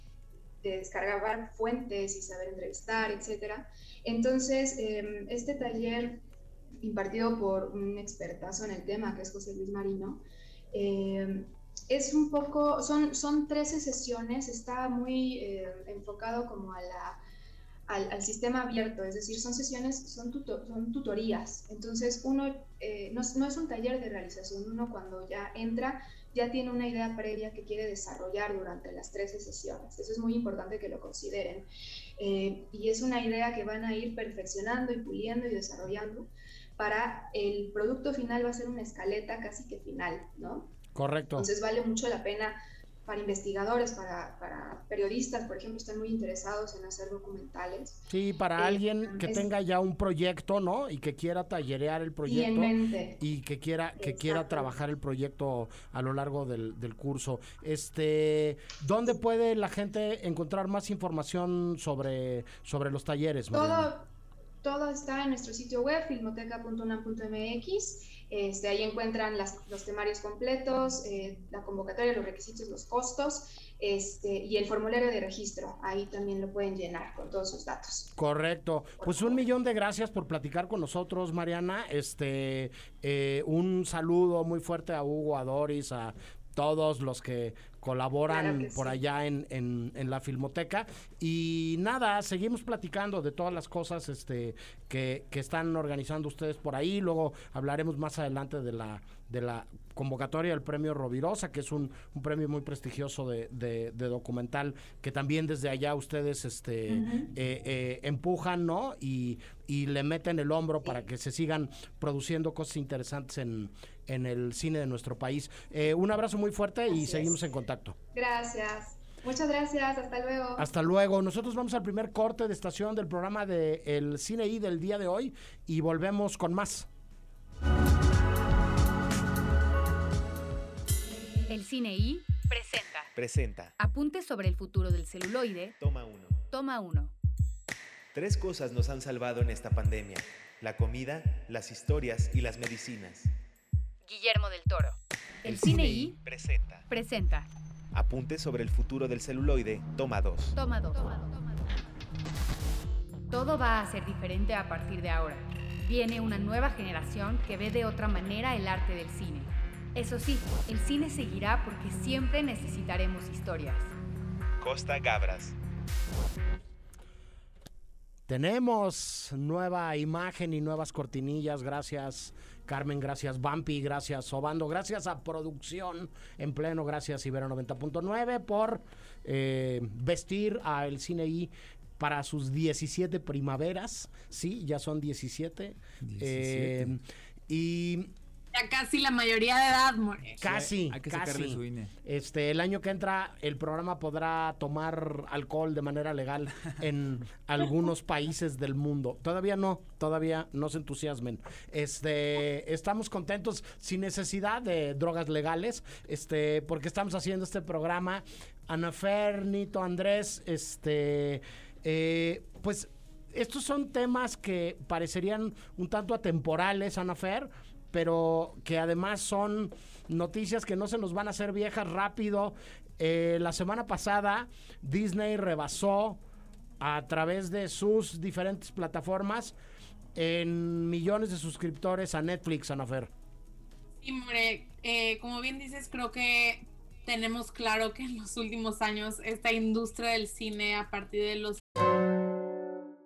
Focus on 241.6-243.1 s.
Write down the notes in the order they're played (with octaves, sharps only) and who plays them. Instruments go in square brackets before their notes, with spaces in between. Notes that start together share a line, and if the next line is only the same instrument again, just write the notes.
[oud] F#3 D4 C5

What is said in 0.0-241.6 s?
de, descargar fuentes y saber entrevistar, etc. Entonces, em, este taller impartido por un expertazo en el tema, que es José Luis Marino, eh, es un poco, son, son 13 sesiones, está muy eh, enfocado como a la, al, sistema abierto, es decir, son sesiones, son, son tutorías. Entonces, uno eh, no, no, es un taller de realización, uno cuando ya entra ya tiene una idea previa que quiere desarrollar durante las 13 sesiones. Eso es muy importante que lo consideren. y es una idea que van a ir perfeccionando y puliendo y desarrollando para el producto final va a ser una escaleta casi que final, ¿no? Correcto. Entonces vale mucho la pena para investigadores, para, periodistas, por ejemplo, están muy interesados en hacer documentales. Sí, para eh, alguien que tenga ya un proyecto, ¿no? Y que quiera tallerear el proyecto. Y, que quiera, que quiera trabajar el proyecto a lo largo del, del, curso. Este, ¿dónde puede la gente encontrar más información sobre, sobre los talleres? Todo, todo está en nuestro sitio web, filmoteca.unam.mx. Este, ahí encuentran los temarios completos, eh, la convocatoria, los requisitos, los costos este, y el formulario de registro. Ahí también lo pueden llenar con todos sus datos. Correcto. Pues un millón de gracias por platicar con nosotros, Mariana. Este, eh, un saludo muy fuerte a Hugo, a Doris, a todos los que colaboran por allá en, en, la filmoteca. Y nada, seguimos platicando de todas las cosas este, que, que, están organizando ustedes por ahí. Luego hablaremos más adelante de la, de la convocatoria del premio Rovirosa, que es un, un premio muy prestigioso de, de, documental, que también desde allá ustedes este, eh, eh, empujan, ¿no? Y, y le meten el hombro para que se sigan produciendo cosas interesantes en, en el cine de nuestro país. Eh, un abrazo muy fuerte y seguimos en contacto. Gracias. Muchas gracias, hasta luego. Hasta luego. Nosotros vamos al primer corte de estación del programa de El Cine I del día de hoy y volvemos con más. El Cine I presenta. Presenta. Apunte sobre el futuro del celuloide. Toma uno. Toma uno. Tres cosas nos han salvado en esta pandemia. La comida, las historias y las medicinas. Guillermo del Toro. El, Cine I presenta. Presenta. Apunte sobre el futuro del celuloide, toma 2. Toma 2. Todo va a ser diferente a partir de ahora. Viene una nueva generación que ve de otra manera el arte del cine. Eso sí, el cine seguirá porque siempre necesitaremos historias. Costa Gabras. Tenemos nueva imagen y nuevas cortinillas. Gracias, Carmen. Gracias, Bampi. Gracias, Obando. Gracias a Producción en Pleno. Gracias, Ibero 90.9 por eh, vestir a El Cine I para sus 17 primaveras. Sí, ya son 17. 17. Eh, y Ya casi la mayoría de edad, More. Casi, hay que casi. sacarle su INE. Este, el año que entra el programa podrá tomar alcohol de manera legal en algunos países del mundo. Todavía no, todavía no se entusiasmen. Este, estamos contentos sin necesidad de drogas legales, este, porque estamos haciendo este programa. Anafer, Nito, Andrés, este, eh, pues estos son temas que parecerían un tanto atemporales, Anafer, pero que además son noticias que no se nos van a hacer viejas rápido. Eh, la semana pasada Disney rebasó a través de sus diferentes plataformas en millones de suscriptores a Netflix, Anafer. Sí, More, eh, como bien dices, creo que tenemos claro que en los últimos años esta industria del cine a partir de los